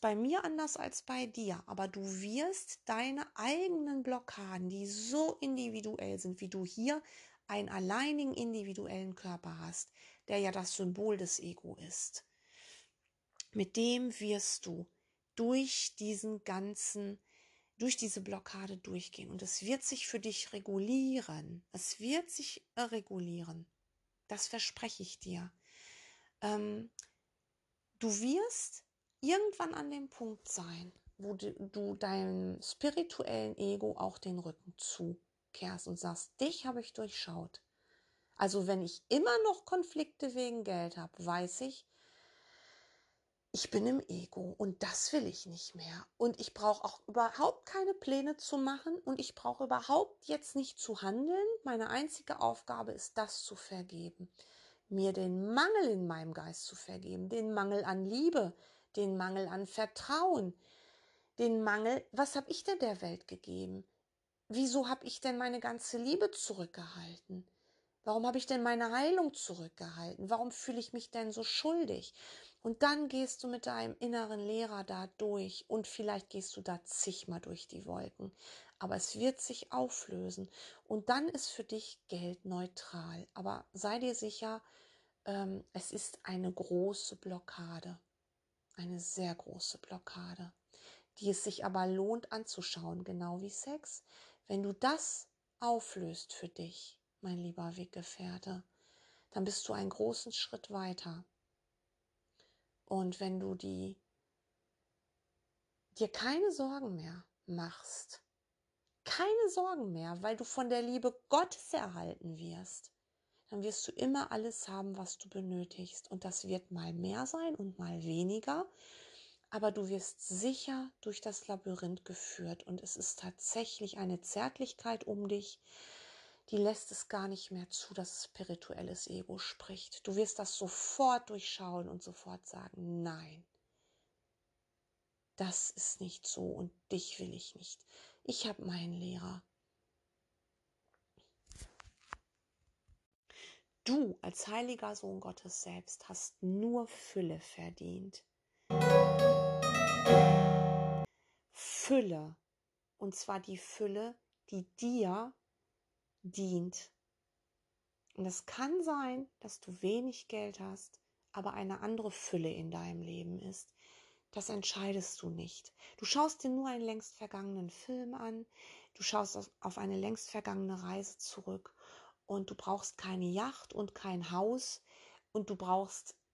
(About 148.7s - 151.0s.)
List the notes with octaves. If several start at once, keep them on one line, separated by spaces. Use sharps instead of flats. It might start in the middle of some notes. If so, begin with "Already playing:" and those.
Already playing: D#2 D#3 F#3
B4
C#5
C#5
D#5
E5
D#5
D#2 D#3 F#3 C#5